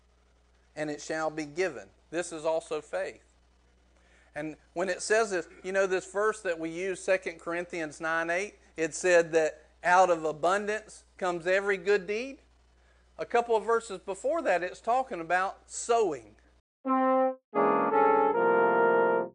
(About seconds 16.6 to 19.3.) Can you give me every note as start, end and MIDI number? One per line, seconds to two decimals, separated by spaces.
16.86 17.27 60
17.54 17.87 52
17.54 17.87 56
17.54 17.87 58
17.54 17.87 61
17.54 17.87 62
17.54 17.87 68
17.91 18.29 32
17.91 18.29 43
17.91 18.29 61
17.91 18.29 68
17.91 18.29 69
18.34 19.21 36
18.34 19.21 53
18.34 19.21 57
18.34 19.21 58
18.34 19.21 70